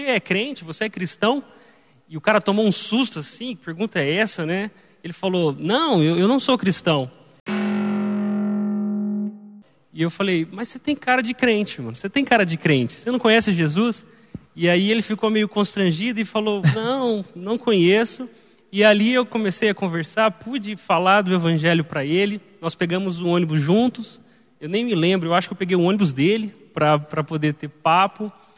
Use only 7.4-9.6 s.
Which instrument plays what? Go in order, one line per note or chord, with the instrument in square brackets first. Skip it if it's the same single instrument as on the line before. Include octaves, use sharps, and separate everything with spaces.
[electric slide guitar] G#3 F#4